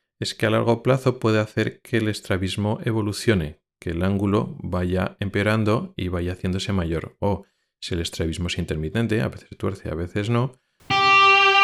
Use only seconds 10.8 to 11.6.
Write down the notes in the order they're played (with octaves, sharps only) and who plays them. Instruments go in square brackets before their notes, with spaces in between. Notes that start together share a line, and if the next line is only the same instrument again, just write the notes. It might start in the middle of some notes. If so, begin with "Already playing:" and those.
[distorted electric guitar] G4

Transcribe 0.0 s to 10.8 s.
es que a largo plazo puede hacer que el estrabismo evolucione, que el ángulo vaya empeorando y vaya haciéndose mayor. O si el estrabismo es intermitente, a veces tuerce, a veces no,